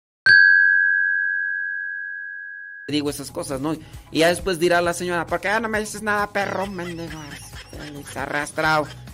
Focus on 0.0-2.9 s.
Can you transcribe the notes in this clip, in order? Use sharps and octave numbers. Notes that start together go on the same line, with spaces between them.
G6 G#6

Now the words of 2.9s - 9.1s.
digo esas cosas, no? Y ya después dirá la señora, ¿por qué no me dices nada, perro mendigo? Arrastrado.